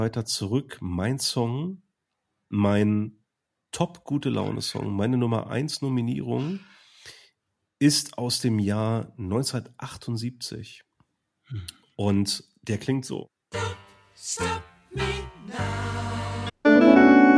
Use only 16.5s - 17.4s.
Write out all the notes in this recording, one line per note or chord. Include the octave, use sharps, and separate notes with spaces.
A3 D4
B3
E4
C#4
D4 F#4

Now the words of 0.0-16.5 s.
weiter zurück. Mein Song, mein Top gute Laune Song, meine Nummer eins Nominierung ist aus dem Jahr 1978. Hm. Und der klingt so. Stop me